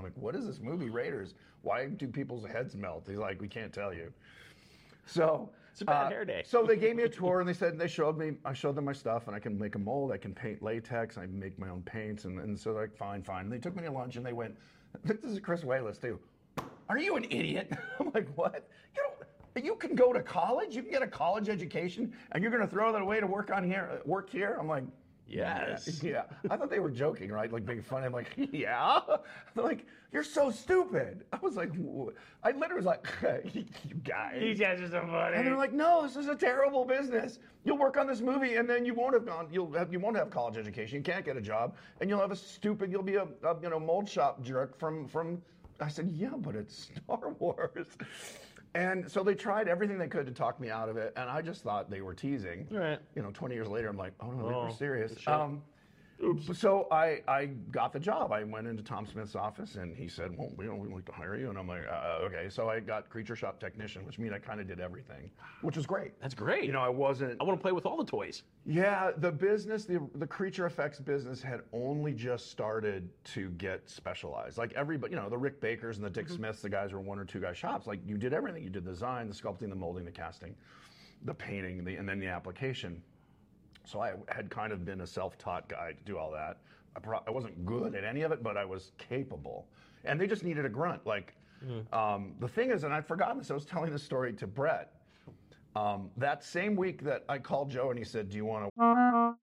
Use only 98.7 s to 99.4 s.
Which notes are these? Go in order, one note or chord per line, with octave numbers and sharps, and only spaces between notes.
A#3
B3
A#3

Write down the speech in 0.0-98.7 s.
I'm like, what is this movie Raiders? Why do people's heads melt? He's like, we can't tell you. So It's a bad uh, hair day. so they gave me a tour and they said they showed me I showed them my stuff and I can make a mold. I can paint latex. I make my own paints and, and so they're like fine fine. And they took me to lunch and they went. This is Chris Walas too. Are you an idiot? I'm like what? You don't. You can go to college. You can get a college education, and you're going to throw that away to work on here. Work here. I'm like, Yes. yeah. I thought they were joking, right? Like making fun. I'm like, yeah. They're like, you're so stupid. I was like, I literally was like, you guys. These guys are so funny. And they're like, no, this is a terrible business. You'll work on this movie, and then you won't have gone. You'll have, you won't have college education. You can't get a job, and you'll have a stupid. You'll be a, a you know mold shop jerk from from. I said, yeah, but it's Star Wars. And so they tried everything they could to talk me out of it, and I just thought they were teasing. Right. You know, 20 years later, I'm like, oh no, they Oh, were serious. shit. Um, so I, I got the job. I went into Tom Smith's office and he said, "Well, we don't we'd like to hire you." And I'm like, uh, "Okay." So I got creature shop technician, which means I kind of did everything, which was great. That's great. You know, I wasn't. I want to play with all the toys. Yeah, the business, the the creature effects business had only just started to get specialized. Like everybody, you know, the Rick Bakers and the Dick Smiths, the guys were one or two guy shops. Like you did everything. You did the design, the sculpting, the molding, the casting, the painting, the, and then the application. So I had kind of been a self-taught guy to do all that. I, pro- I wasn't good at any of it, but I was capable. And they just needed a grunt. Like um, the thing is, and I'd forgotten this. I was telling this story to Brett. Um, that same week that I called Joe and he said, "Do you want to